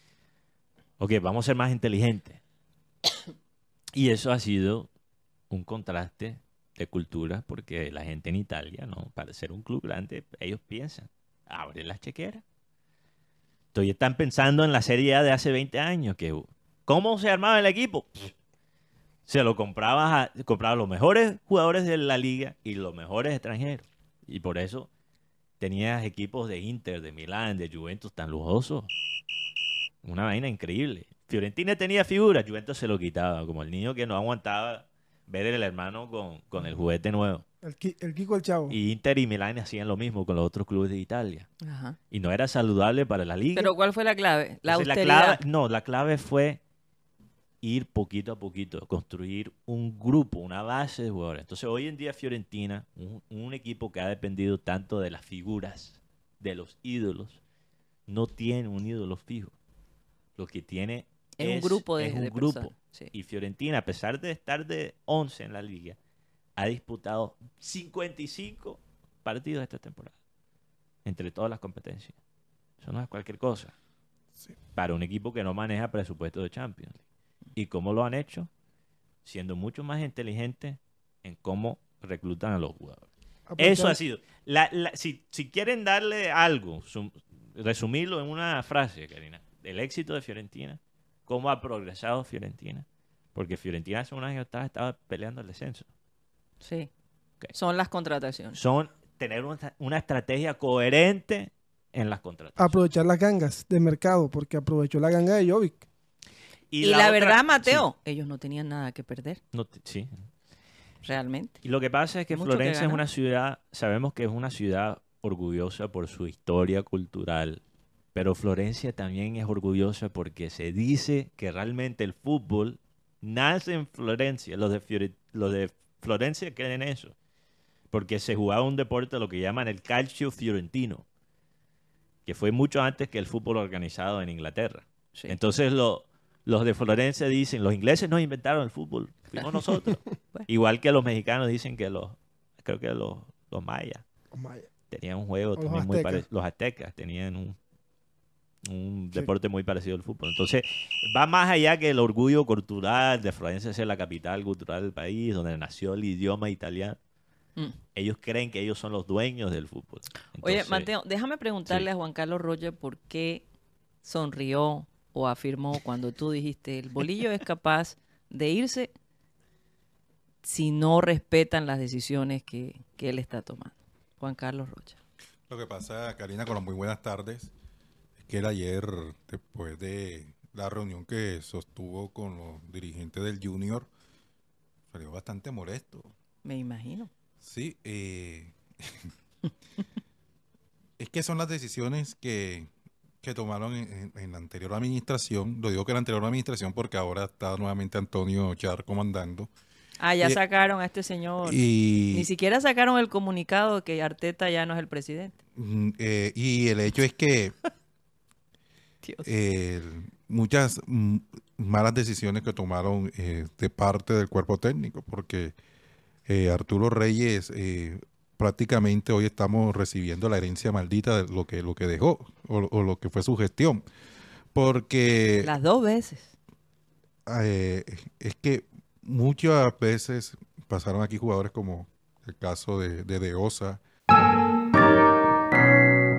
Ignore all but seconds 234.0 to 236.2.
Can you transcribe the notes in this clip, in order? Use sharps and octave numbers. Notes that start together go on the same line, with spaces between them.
A#3 A4 G#5 E6
D#4 G4 A#4 C#5 A#5 D6 A6
B2 F#3 C#4 B6 C7